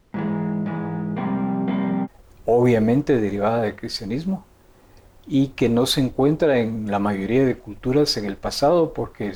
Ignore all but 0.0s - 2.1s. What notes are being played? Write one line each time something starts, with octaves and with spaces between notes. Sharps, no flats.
G#2 E3 G#3
G#2 E3 G#3
F2 C3 G3 A#3
F2 C3 G3 A#3